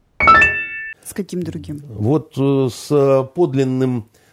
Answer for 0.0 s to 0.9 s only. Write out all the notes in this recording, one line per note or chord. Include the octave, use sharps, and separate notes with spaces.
C#7
E6
A6
E7